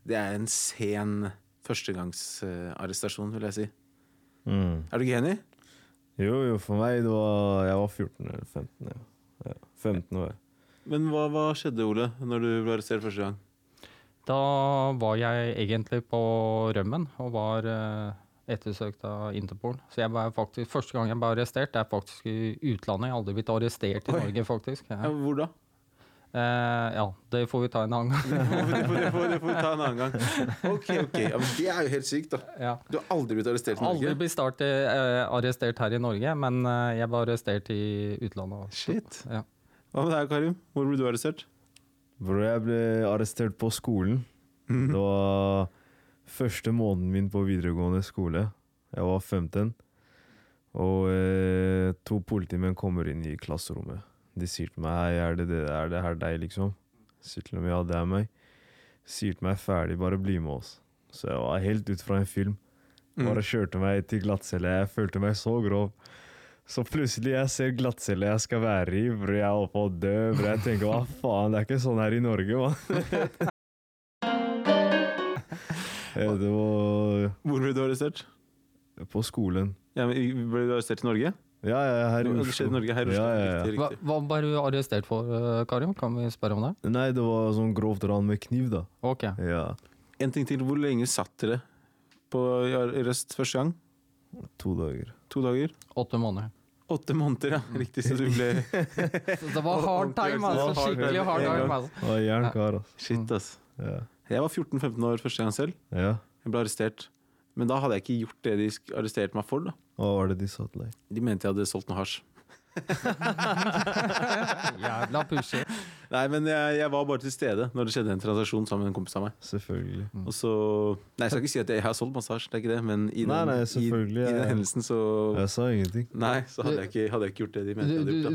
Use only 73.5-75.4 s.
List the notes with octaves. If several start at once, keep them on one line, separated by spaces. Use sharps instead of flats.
A#3 C4
G3 D4 D5 D#5
D#4 C#5
F#4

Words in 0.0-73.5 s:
Det er en sen førstegangsarrestasjon, vil jeg si. Mm. Er du ikke enig? Jo, jo, for meg det var Jeg var 14 eller 15. Ja. Ja, 15 år. Men hva, hva skjedde, Ole, når du ble arrestert første gang? Da var jeg egentlig på rømmen og var eh, ettersøkt av Interpol. Så jeg var faktisk, første gang jeg ble arrestert, det er faktisk i utlandet. Jeg har aldri blitt arrestert i Oi. Norge, faktisk. Ja, Ja. hvor da? Eh, ja, det får vi ta en annen gang. Det får, det, får, det, får, vi ta en annen gang. Ok, ok. Ja, men det er jo helt sykt, da. ja. Du har aldri blitt arrestert i Aldri Norge? blitt start, eh, arrestert her i Norge, men eh, jeg ble arrestert i utlandet. også. Shit. Ja. Hva med deg, Karim? Hvor ble du arrestert? Bro, jeg ble arrestert på skolen. Mhm. Det var første måneden min på videregående skole. Jeg var 15. Og eh, to politimenn kommer inn i klasserommet. De sier til meg Hei, er det, det, er det her deg, liksom? Sier til dem ja, det er meg. Sier til meg ferdig, bare bli med oss. Så jeg var helt ut fra en film. Bare kjørte meg til glattcelle. Jeg følte meg så grov. Så plutselig jeg ser glattcelle jeg skal være i, hvor Jeg holder på å dø. Hvor Jeg tenker hva faen, det er ikke sånn her i Norge, mann.